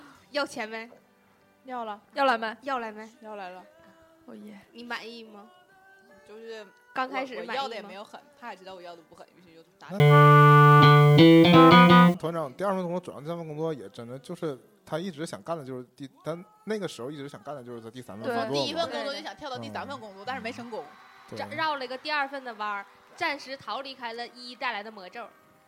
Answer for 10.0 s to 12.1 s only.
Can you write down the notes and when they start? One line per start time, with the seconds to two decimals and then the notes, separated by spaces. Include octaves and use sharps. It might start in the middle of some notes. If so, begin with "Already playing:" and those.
Already playing: D3
10.11 D4
10.83 D3
11.19 E3
11.45 F3
11.54 E3 C4
11.71 F3 B3
11.90 F3 B3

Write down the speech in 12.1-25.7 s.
那团长第二份工作，转到第三份工作也真的就是他一直想干的就是第，他那个时候一直想干的就是他第三份工作嘛第一份工作就想跳到第三份工作，但是没成功。对绕绕了一个第二份的弯儿，暂时逃离开了一带来的魔咒。